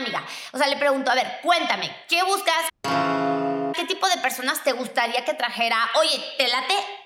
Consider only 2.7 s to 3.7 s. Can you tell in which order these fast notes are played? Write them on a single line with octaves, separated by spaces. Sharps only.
C#3 F3 E3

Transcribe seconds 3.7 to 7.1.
¿Qué tipo de personas te gustaría que trajera? Oye, ¿te late,